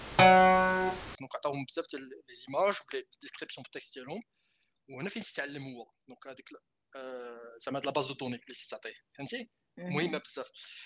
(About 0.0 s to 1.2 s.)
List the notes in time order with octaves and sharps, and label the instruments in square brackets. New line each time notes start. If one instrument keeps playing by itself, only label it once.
[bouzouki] F#3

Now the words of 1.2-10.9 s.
donc عطاوهم بزاف ديال les images بال description بال texte ديالهم. وهنا فين تتعلم هو؟ donc هذيك آه، زعما هاد la base de données اللي تستعطيه فهمتي؟ مهمه بزاف.